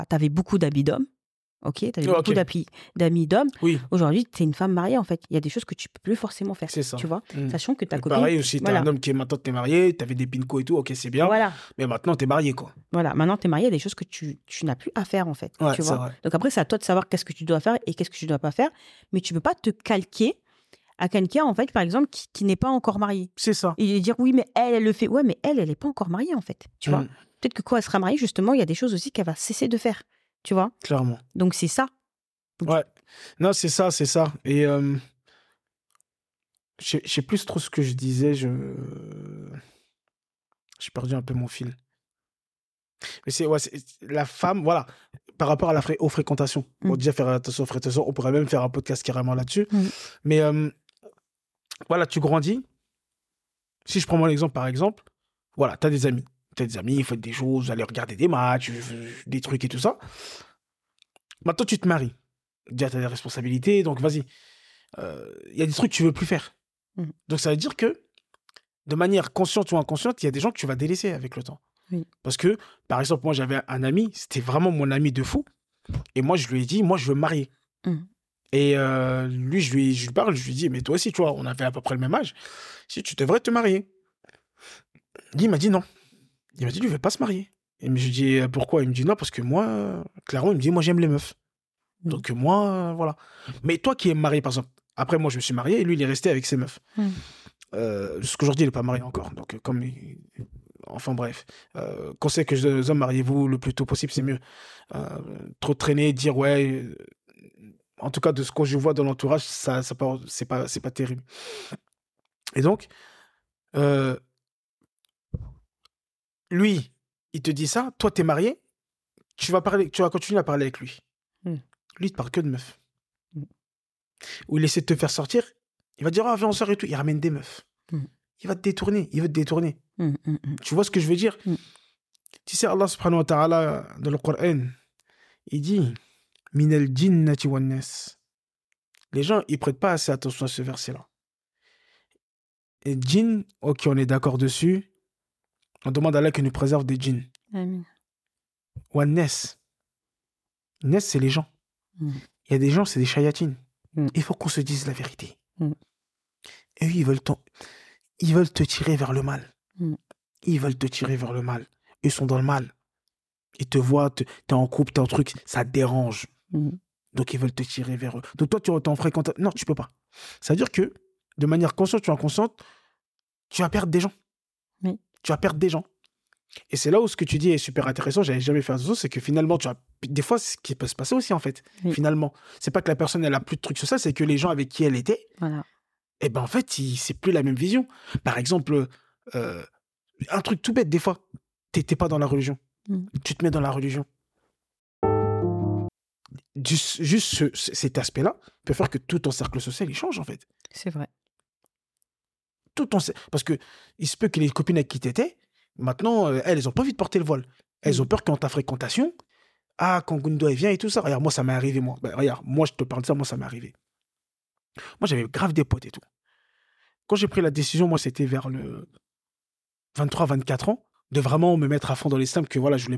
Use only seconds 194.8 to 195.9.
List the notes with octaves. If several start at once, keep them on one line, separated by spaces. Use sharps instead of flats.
G#2 G4 A4
G#2
F3
G#2